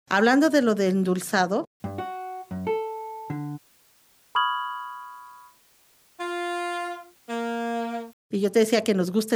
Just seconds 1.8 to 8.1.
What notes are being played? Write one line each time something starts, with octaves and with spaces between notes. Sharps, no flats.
G2
F#4
F#2
A4
D3
B5 C#6 D#6 F6 G#6 F#7
F4
A#3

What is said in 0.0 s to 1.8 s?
hablando de lo de endulzado,